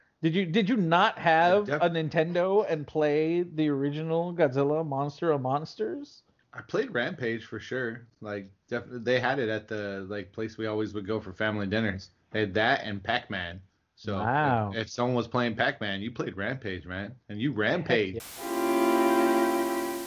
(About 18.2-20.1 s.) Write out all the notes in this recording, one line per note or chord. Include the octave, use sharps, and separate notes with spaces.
A#3 C#4 E4 F4 G4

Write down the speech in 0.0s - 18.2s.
Did you did you not have def- a Nintendo and play the original Godzilla Monster of Monsters? I played Rampage for sure. Like, definitely, they had it at the like place we always would go for family dinners. They had that and Pac-Man. So Wow. if, if someone was playing Pac-Man, you played Rampage, man, and you rampaged.